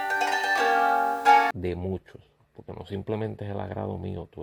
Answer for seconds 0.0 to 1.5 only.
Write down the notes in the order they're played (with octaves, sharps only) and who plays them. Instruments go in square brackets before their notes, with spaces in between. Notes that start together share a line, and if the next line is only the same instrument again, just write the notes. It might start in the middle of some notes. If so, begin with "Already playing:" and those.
Already playing: [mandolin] D4 G4
G5
F#5 G#5
A#5
G5 A5
G5 A5
A#3 C#4 E4 G4
A#3 C#4 F#4 A4 G#5 A#5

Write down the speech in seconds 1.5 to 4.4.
de muchos. Porque no simplemente es el agrado mío. Tú